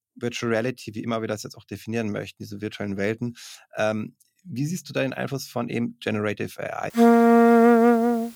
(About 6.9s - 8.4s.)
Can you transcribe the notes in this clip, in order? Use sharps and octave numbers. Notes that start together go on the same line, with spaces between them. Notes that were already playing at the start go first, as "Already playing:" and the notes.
A#3